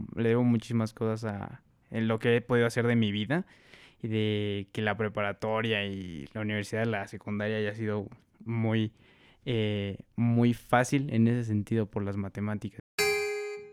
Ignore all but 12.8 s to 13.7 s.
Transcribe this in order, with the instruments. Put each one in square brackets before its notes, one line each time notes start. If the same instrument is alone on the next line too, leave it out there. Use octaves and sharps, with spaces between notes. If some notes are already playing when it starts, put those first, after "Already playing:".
[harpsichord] G#4 G5 C6